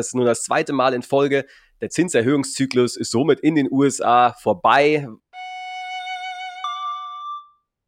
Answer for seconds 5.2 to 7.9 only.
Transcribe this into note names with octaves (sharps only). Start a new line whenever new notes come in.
F#5
D6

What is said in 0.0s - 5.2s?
Das ist nun das zweite Mal in Folge. Der Zinserhöhungszyklus ist somit in den USA vorbei.